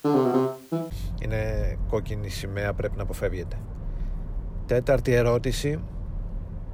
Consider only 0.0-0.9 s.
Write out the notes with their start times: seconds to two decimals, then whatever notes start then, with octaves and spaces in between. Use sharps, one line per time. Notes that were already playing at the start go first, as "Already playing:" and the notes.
0.04 D3
0.14 C3
0.25 B2
0.33 C3
0.72 E3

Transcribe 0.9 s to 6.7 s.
είναι κόκκινη σημαία πρέπει να αποφεύγεται. Τέταρτη ερώτηση